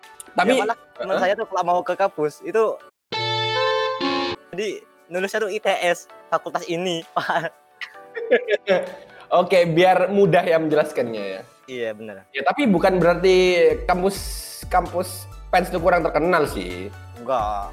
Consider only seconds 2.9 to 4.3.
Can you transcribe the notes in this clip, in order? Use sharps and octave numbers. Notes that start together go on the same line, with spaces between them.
A#2 A4 A5
C5
C#4 F4 A4